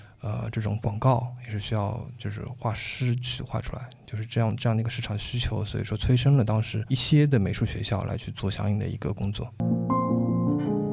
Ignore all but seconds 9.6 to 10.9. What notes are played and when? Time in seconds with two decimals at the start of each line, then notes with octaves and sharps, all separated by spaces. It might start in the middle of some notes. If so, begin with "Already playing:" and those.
Already playing: A#2 F3
9.71 A#2
9.89 C4 C6
10.09 A#2
10.28 F3
10.47 D3
10.66 G#3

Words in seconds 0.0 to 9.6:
呃这种广告，也是需要就是画师去画出来，就是这样这样的一个市场需求，所以说催生了当时一些的美术学校来去做相应的一个工作。